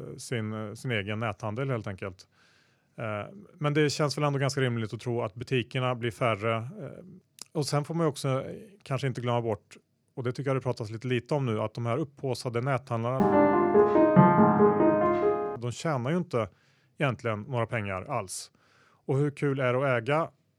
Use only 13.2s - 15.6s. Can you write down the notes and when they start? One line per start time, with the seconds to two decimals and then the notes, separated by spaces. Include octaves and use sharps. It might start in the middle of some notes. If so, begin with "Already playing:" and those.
Already playing: G#2 G3
13.32 D4
13.53 F4
13.74 G#3
13.95 D#4
14.16 F3
14.38 G#2
14.59 G#3
14.80 D#4
15.01 F4
15.22 G#4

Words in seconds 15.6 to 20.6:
de tjänar ju inte egentligen några pengar alls. Och hur kul är det att äga